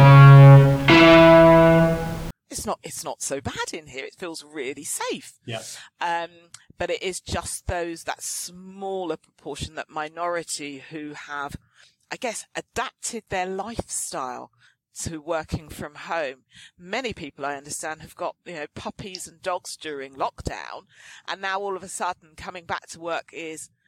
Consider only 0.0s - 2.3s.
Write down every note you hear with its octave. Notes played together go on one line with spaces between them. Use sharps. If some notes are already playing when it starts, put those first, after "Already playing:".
Already playing: C#3
E3